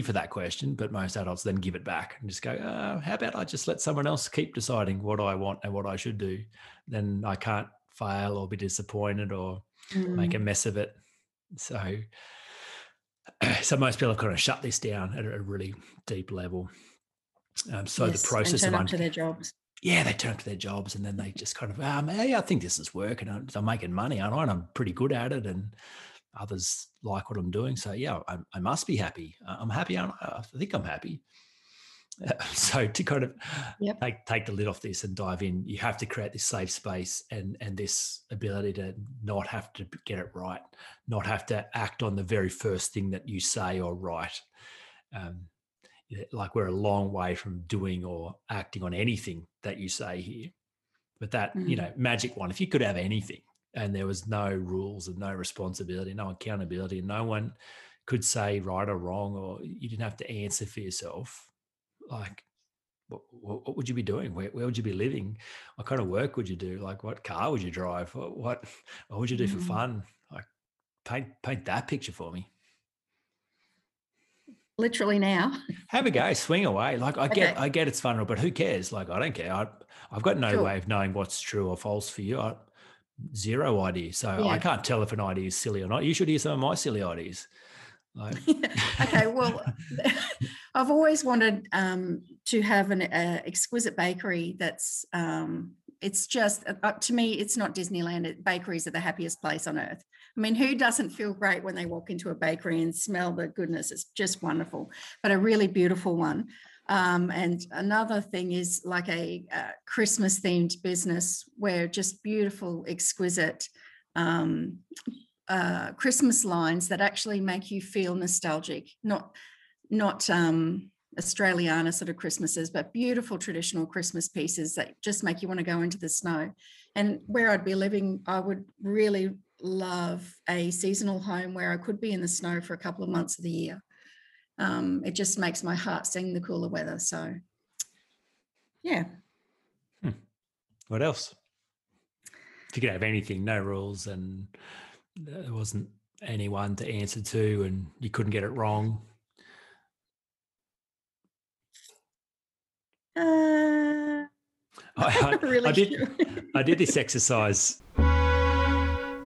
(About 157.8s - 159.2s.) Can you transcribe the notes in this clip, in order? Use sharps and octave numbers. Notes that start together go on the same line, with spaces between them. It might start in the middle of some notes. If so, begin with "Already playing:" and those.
D#2 C#4 B4